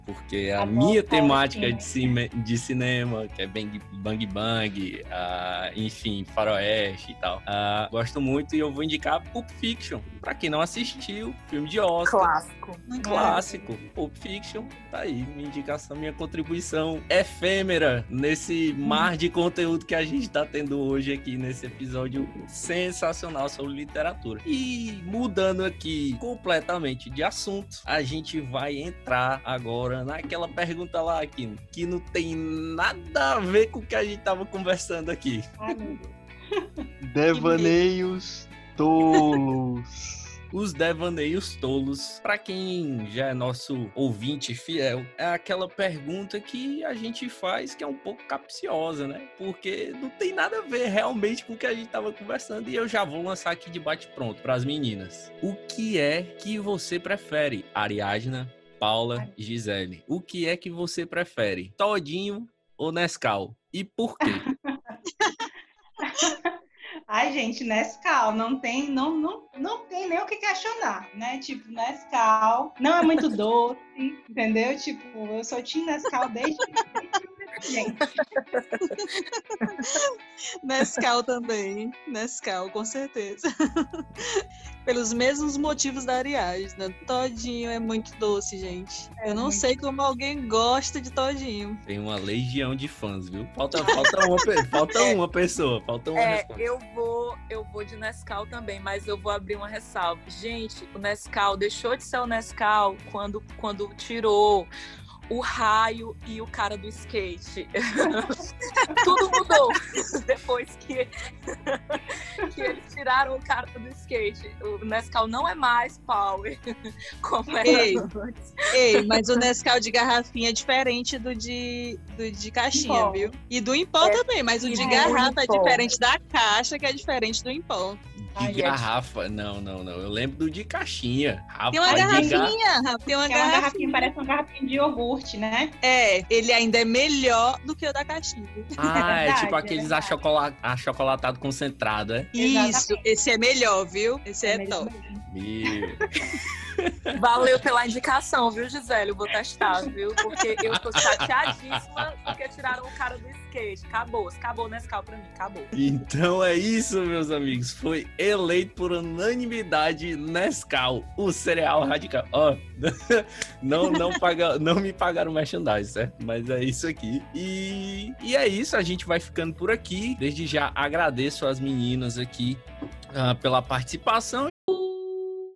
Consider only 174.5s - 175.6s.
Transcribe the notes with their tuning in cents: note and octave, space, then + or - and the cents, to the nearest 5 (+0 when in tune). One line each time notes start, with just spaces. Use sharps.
F#4 +25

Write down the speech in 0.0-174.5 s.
porque a Adoro minha Tarantino. temática de, cime- de cinema, que é Bang Bang, bang ah, enfim, faroeste e tal. ah, gosto muito e eu vou indicar Pulp Fiction. Pra quem não assistiu, filme de Oscar. Clássico. Clássico, Pulp Fiction, tá aí, minha indicação, minha contribuição efêmera nesse mar de conteúdo que a gente tá tendo hoje aqui nesse episódio sensacional sobre literatura. E mudando aqui completamente de assunto, a gente vai entrar agora naquela pergunta lá, Aquino, que não tem nada a ver com o que a gente tava conversando aqui. Deus. Devaneios tolos. Os devaneios tolos, pra quem já é nosso ouvinte fiel, é aquela pergunta que a gente faz que é um pouco capciosa, né? Porque não tem nada a ver realmente com o que a gente tava conversando e eu já vou lançar aqui de bate pronto pras meninas. O que é que você prefere, Ariadna, Paula e Gisele? O que é que você prefere, Todinho ou Nescau? E por quê? Ai, gente, Nescau, não tem, não, não, não tem nem o que questionar, né? Tipo, Nescau não é muito doce, entendeu? Tipo, eu sou Tim Nescau desde, desde gente. Nescau também. Nescau, com certeza. Pelos mesmos motivos da Ariadna. Todinho é muito doce, gente. É Eu não sei como alguém gosta de todinho. Tem uma legião de fãs, viu? Falta, falta, uma, falta uma pessoa, falta uma É, resposta. eu vou, eu vou de Nescau também, mas eu vou abrir uma ressalva. Gente, o Nescau deixou de ser o Nescau quando, quando tirou o raio e o cara do skate. Tudo mudou depois que, que eles tiraram o cara do skate. O Nescau não é mais power como era Ei. antes. Ei, mas o Nescau de garrafinha é diferente do de, do de caixinha, viu? E do em pó É, também, mas o de do garrafa é pó. diferente da caixa, que é diferente do em pó. De Ai, garrafa. Não, não, não. Eu lembro do de caixinha. Rapaz, Tem uma garrafinha, Rafa, tem uma é uma garrafinha. garrafinha, parece uma garrafinha de iogurte, né? É, ele ainda é melhor do que o da caixinha. Ah, é, verdade, tipo é aqueles verdade. achocola- achocolatado concentrado, é? Isso, Exatamente. esse é melhor, viu? Esse é mesmo top. mesmo. Meu. Valeu pela indicação, viu, Gisele? Eu vou testar, viu? Porque eu tô chateadíssima porque tiraram o cara do skate. Acabou, acabou o Nescau pra mim, acabou. Então é isso, meus amigos. Foi eleito por unanimidade Nescau, o cereal radical. Ó, não, não, paga, não me pagaram merchandising, certo? Mas é isso aqui. E, e é isso, a gente vai ficando por aqui. Desde já agradeço às meninas aqui ah, pela participação